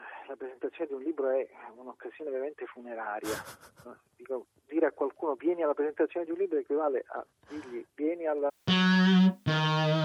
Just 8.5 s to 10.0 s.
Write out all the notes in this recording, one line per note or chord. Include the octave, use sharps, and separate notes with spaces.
F#3
D#3